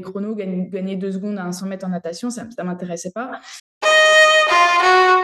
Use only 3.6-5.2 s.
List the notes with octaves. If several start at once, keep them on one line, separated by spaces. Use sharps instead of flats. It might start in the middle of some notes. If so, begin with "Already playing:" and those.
D#5
F4
F#4